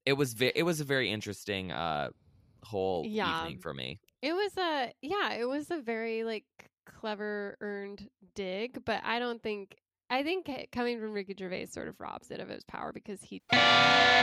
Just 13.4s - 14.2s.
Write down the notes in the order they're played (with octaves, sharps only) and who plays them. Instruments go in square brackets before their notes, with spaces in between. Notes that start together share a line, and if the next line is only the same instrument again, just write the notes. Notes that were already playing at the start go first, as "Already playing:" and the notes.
[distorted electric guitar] B3 D5 [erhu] F5